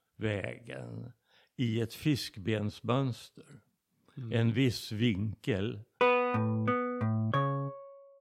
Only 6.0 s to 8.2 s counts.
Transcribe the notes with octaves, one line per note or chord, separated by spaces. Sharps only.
B3 B4
A2
B3
A2
C#3 C#5